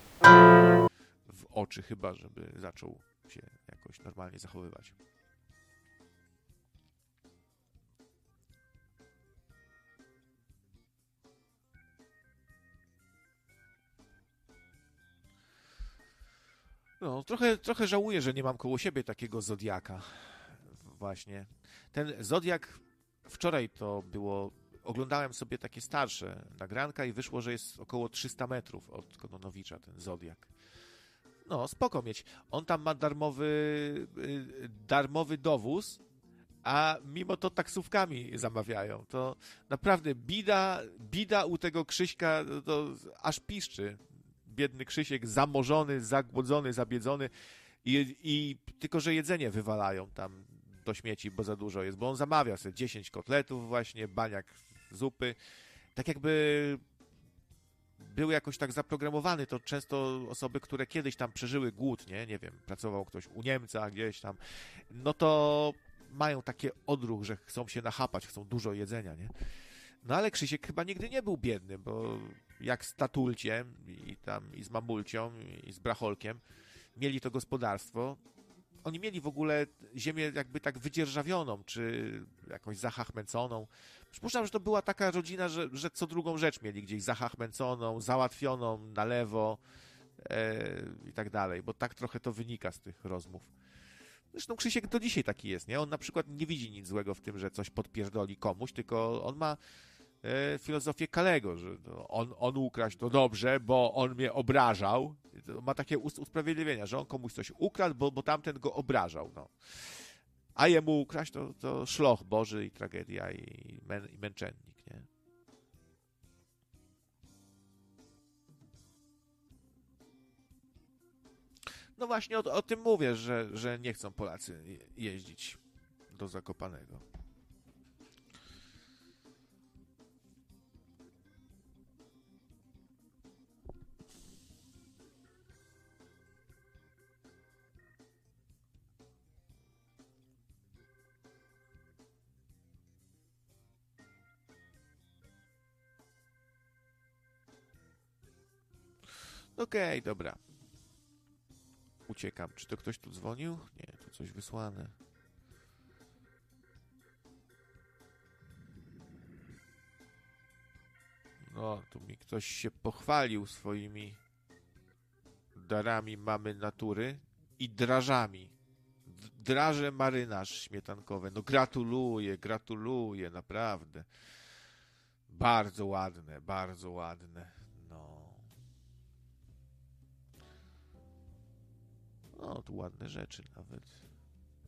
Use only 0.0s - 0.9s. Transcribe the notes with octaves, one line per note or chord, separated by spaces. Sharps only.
A#2 F3 F#3 A3 B5 F6 G6